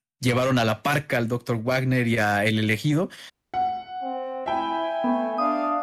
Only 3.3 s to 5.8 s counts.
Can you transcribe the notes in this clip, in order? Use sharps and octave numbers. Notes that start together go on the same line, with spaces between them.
F#5
C4
E4 E5 G5 G#5
A3 B3
D4 F5 D#6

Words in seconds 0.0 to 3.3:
llevaron a la parca al Dr. Wagner y a El Elegido.